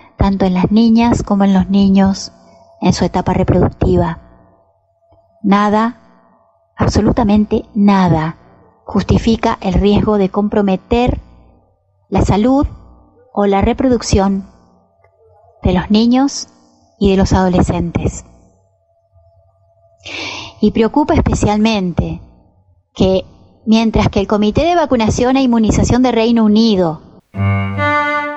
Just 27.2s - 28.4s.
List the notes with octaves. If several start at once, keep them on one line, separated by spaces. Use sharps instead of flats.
G2
D4